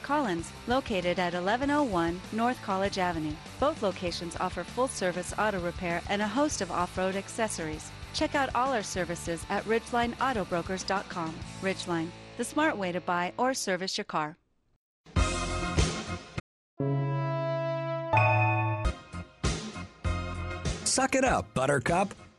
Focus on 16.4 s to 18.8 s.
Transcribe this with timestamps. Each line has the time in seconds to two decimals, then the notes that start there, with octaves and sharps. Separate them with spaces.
16.80 C#3 E4
18.13 A2 D#5 F#5 A5 C#6 D#7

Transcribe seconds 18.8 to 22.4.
Suck it up, Buttercup.